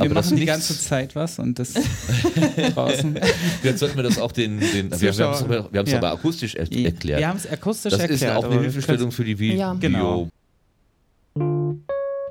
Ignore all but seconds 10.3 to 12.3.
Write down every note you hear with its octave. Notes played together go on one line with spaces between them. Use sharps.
D3 F4
C#5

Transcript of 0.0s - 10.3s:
wir Aber das machen die ganze Zeit was und das draußen. Jetzt sollten wir das auch den, den wir, wir haben es Ja. aber akustisch er, erklärt. Wir haben es akustisch das erklärt. ist auch eine Hilfestellung für die Vi Ja. Genau.